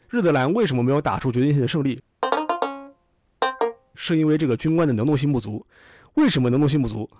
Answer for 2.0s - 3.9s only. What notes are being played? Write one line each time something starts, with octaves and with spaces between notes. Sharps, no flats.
C4
C#4
D#4
F4
C#4
C4
A#3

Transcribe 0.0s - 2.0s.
日德兰为什么没有打出决定性的胜利？